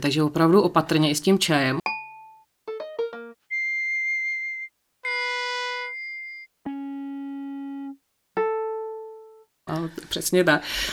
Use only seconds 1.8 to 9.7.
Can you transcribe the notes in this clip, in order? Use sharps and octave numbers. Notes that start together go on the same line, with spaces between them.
A5
A4
D#5
A#4
A#3
C7
B4 C7
C#4
A4